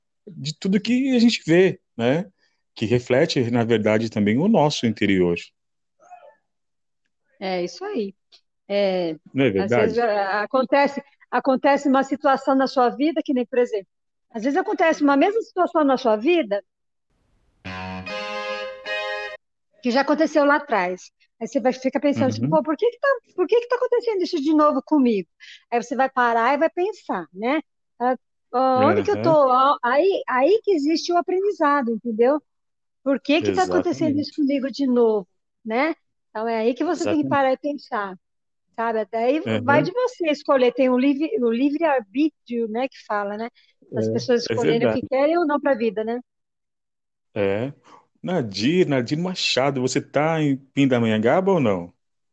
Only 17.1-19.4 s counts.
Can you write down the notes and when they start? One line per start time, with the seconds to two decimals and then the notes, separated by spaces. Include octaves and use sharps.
17.66 F#2
18.07 G#4 C5 D#5
18.87 G#4 C5 D#5